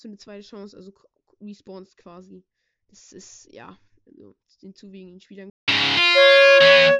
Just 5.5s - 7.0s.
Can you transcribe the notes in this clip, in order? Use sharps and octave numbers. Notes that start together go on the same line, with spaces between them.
G#2 C#3
F4
C#5
E3 B3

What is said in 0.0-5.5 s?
du eine zweite Chance, also respawnst quasi. Das ist, ja, also, den zu wenigen Spielern